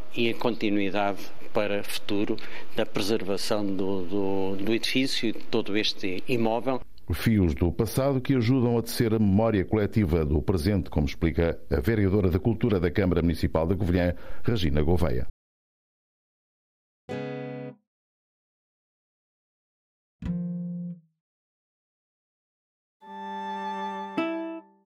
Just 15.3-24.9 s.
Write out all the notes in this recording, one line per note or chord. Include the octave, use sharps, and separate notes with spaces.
C#3 G#3 B3
D#3 F3
G3 A5
E4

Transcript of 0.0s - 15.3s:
e a continuidade para futuro da preservação do, do, do edifício e de todo este imóvel fios do passado que ajudam a tecer a memória coletiva do presente, como explica a vereadora da Cultura da Câmara Municipal de Covilhã, Regina Gouveia.